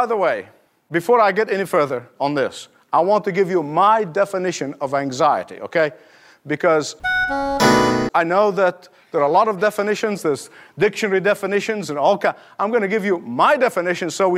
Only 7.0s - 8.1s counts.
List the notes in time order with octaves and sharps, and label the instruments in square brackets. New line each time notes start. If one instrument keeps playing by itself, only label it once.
[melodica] F#5
C#4
[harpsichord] B2 D#3 A3 [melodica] D4 B4 B5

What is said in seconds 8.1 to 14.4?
I know that there are a lot of definitions, there's dictionary definitions and all kind. I'm going to give you my definition so we